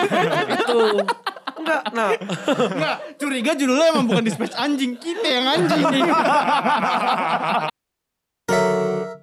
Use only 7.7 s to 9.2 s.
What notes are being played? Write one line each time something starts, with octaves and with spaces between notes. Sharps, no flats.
D3 D#3 F#3 A4 A#4 C#5 E5